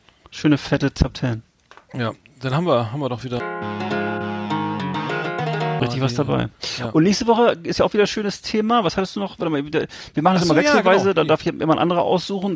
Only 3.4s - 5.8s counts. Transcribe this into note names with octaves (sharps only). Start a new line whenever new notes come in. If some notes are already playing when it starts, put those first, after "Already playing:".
Already playing: F3 G#3
G#2
F#3
F3 G#3
G#2
D#3
F#2 C#3
G#2 D#3
D#3 F3 G#3
F3 G#3
D#3 B3
A#3
G#3
F#3 A#3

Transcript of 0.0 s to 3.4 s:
Schöne fette Top 10. Ja, dann haben wir, haben wir doch wieder.